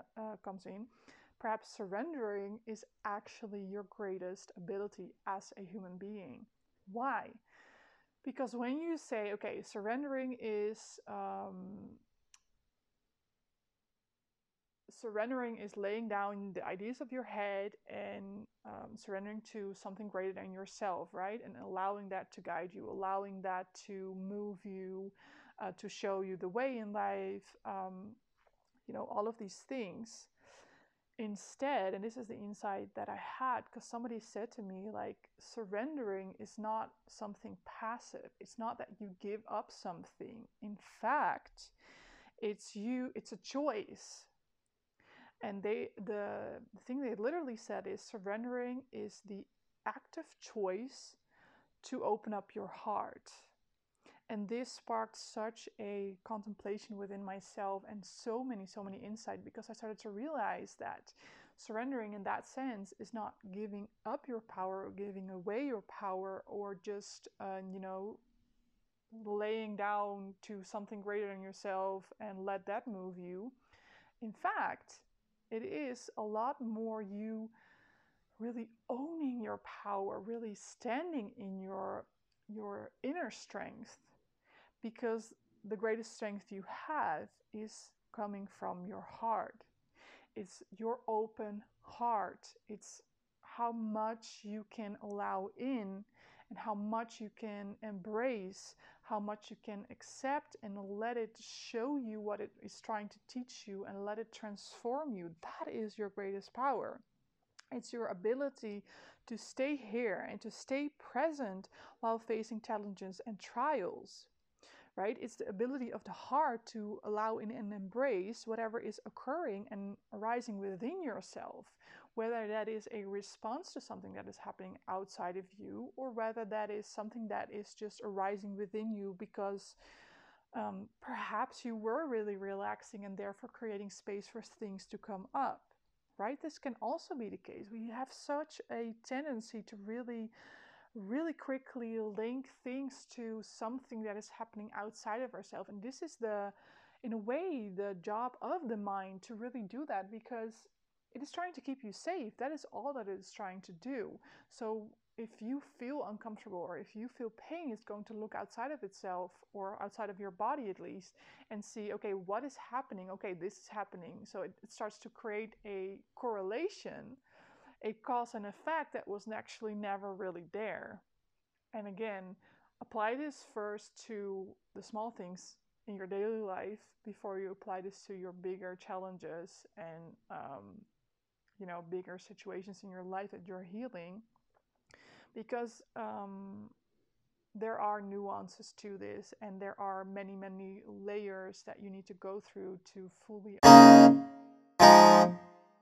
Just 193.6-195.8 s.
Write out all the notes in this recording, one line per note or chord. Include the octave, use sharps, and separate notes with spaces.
C#3 A#3 D#4
F3 G#3 D#4